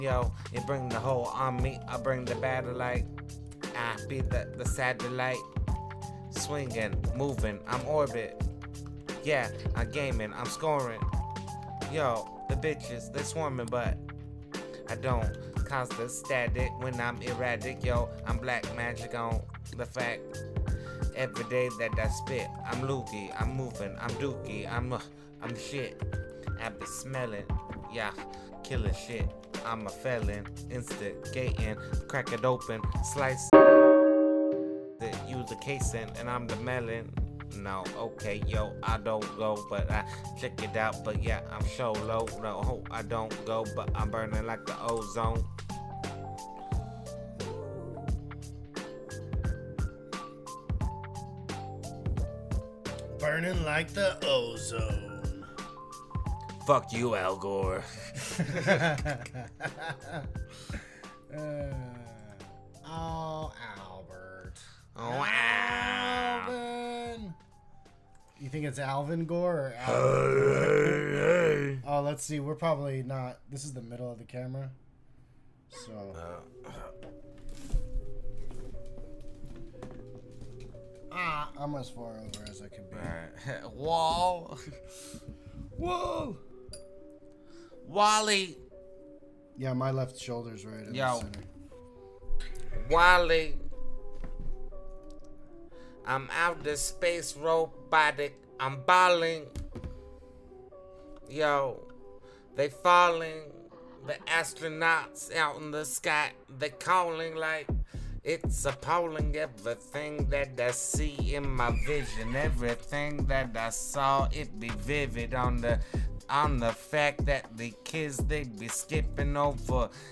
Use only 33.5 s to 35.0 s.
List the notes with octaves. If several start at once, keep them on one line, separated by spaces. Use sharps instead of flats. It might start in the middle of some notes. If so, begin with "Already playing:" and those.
D#4 G4 C#5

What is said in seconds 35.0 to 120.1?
it, use a casing, and I'm the melon. No, okay, yo, I don't go, but I check it out. But yeah, I'm so low. No, I don't go, but I'm burning like the ozone. Burning like the ozone. Fuck you, Al Gore. Uh, oh, Albert. Oh, wow. You think it's Alvin Gore or Alvin? Oh, let's see. We're probably not. This is the middle of the camera. So. Ah, I'm as far over as I can be. Wall. Whoa. Wally. Yeah, my left shoulder's right in Yo. the center. Wally. I'm out the space robotic. I'm balling. Yo, they falling. The astronauts out in the sky, they calling like it's appalling. Everything that I see in my vision, everything that I saw, it be vivid on the on the fact that the kids they be skipping over